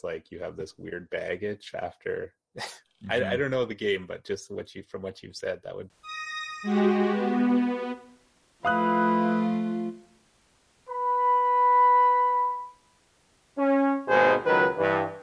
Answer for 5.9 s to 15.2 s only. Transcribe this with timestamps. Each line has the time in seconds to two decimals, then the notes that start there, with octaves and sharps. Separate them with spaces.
6.02 D#6 A#6
6.63 G#3 F#4 G4
7.12 B3
8.65 F3 A3 E4 F4 B4 F5 D#6 F#6
10.89 B4 B5
13.58 C#4
14.08 G#1 D#2 B2 G#3 G#4 C5
14.46 C#2 D#3 F#3 B4
14.78 G2 E3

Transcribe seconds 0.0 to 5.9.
like you have this weird baggage after I, Mm-hmm. I don't know the game, but just what you from what you've said, that would